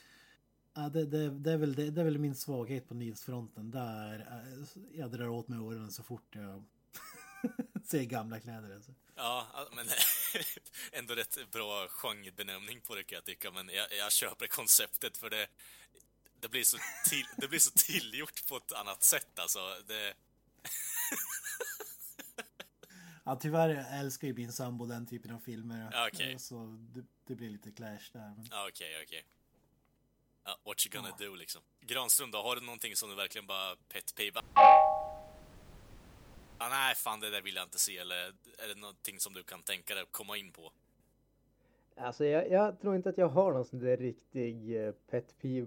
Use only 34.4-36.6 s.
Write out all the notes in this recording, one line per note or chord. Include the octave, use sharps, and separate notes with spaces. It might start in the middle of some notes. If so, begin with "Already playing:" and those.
C#5 D#5 G5 G#5 C#6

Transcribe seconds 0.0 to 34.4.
Ja, det, det, det, är väl, det, det är väl min svaghet på nyhetsfronten. Där eh, jag drar åt mig öronen så fort jag ser gamla kläder. Alltså. Ja, men ändå rätt bra genrebenämning på det kan jag tycka, men jag, jag köper konceptet för det, det, blir så till, det blir så tillgjort på ett annat sätt alltså. Det, Ja, tyvärr älskar ju min sambo den typen av filmer. Ja, okej. Så det, det blir lite clash där. Men... ja, okej, okej. Ja, what you gonna do liksom. Granström då, har du någonting som du verkligen bara pet peeve?